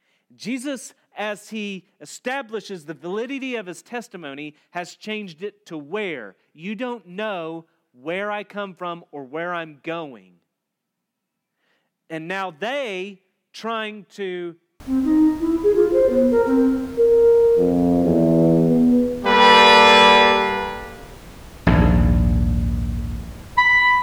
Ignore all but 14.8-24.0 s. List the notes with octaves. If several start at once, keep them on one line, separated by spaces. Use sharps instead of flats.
C4
D#4
E4
G#4
F4
C5
B3
A#4
C4
A#4
F2
E2
B3
G3 A#3 G4 A4 B4
A#1 D#2 G#2
B5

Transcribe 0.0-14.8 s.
Jesus, as he establishes the validity of his testimony, has changed it to where. You don't know where I come from or where I'm going. And now they, trying to